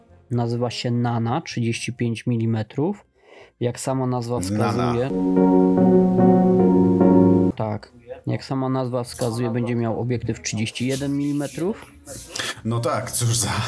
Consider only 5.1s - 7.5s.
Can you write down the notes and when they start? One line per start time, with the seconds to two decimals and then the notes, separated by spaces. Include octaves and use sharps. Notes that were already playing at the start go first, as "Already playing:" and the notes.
Already playing: F#3 C#4 F#4 A#4
5.37 F#3 C#4 F#4 A#4
5.77 A#2 F#3 C4 F#4
6.18 A#2 F#3 C4 F#4
6.59 G#2 F#3 C#4 F4 A#4
7.00 G#2 F#3 C#4 F4 A#4